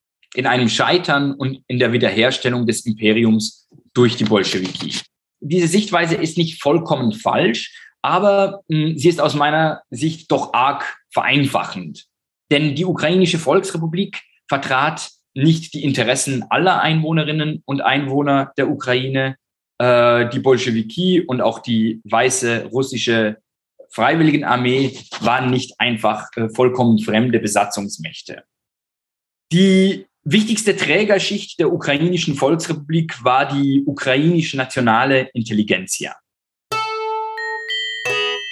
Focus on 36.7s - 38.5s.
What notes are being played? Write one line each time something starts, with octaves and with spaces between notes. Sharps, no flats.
A4
A#6
B6 G7
B3 G#4 E7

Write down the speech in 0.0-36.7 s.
in einem Scheitern und in der Wiederherstellung des Imperiums durch die Bolschewiki. Diese Sichtweise ist nicht vollkommen falsch, aber mh, hm, sie ist aus meiner Sicht doch arg vereinfachend. Denn die ukrainische Volksrepublik vertrat nicht die Interessen aller Einwohnerinnen und Einwohner der Ukraine. Äh, die Bolschewiki und auch die weiße russische Freiwilligenarmee waren nicht einfach äh, vollkommen fremde Besatzungsmächte. Die wichtigste Trägerschicht der ukrainischen Volksrepublik war die ukrainische nationale Intelligenzia.